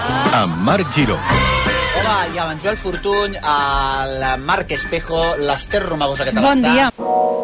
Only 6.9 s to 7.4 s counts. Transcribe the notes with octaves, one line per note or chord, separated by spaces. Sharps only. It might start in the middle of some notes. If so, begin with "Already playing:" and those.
A#2 F#3 B3 D#4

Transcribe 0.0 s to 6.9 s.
amb Marc Giró. Hola, i amb en Joel Fortuny, el Marc Espejo, l'Ester Romagosa, que tal Bon dia,